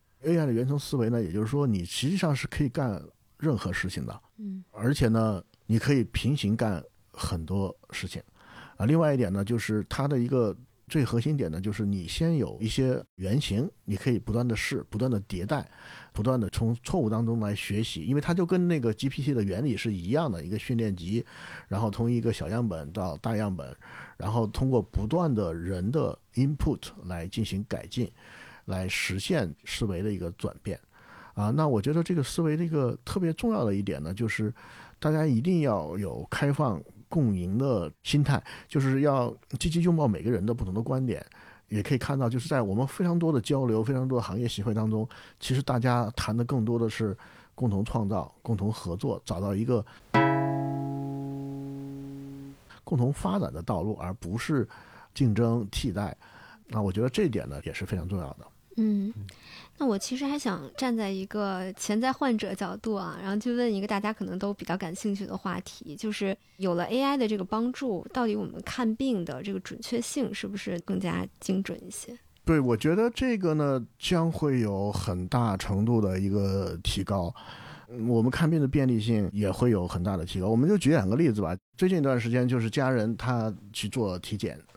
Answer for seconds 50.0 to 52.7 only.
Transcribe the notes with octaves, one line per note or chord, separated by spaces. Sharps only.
C#3 E4 E5